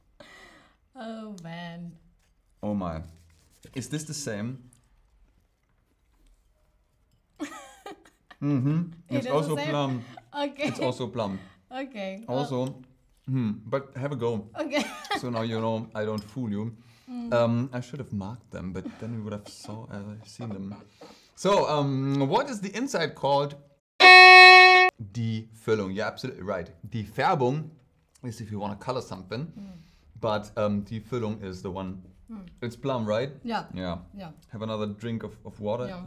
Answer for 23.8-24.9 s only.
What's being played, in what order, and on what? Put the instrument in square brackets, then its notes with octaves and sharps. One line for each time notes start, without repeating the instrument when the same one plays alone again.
[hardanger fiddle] F#4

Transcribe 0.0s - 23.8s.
Oh man. Oh my. Is this the same? Mm-hmm. It's is also plum. Okay. It's also plum. okay. well, Also, hmm. But have a go. okay. So now you know I don't fool you. Um, I should have marked them, but then we would have saw uh, seen them. So, um, what is the inside called?